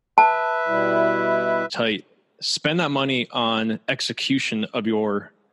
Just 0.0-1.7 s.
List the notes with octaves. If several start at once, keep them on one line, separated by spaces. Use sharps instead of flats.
B4 E5 A5
B2 G3 E4